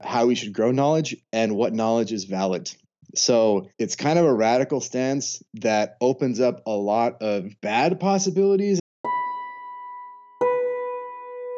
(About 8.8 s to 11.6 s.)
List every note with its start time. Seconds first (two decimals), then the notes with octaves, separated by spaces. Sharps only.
9.04 B5
10.41 B4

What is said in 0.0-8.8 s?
how we should grow knowledge and what knowledge is valid. So it's kind of a radical stance that opens up a lot of bad possibilities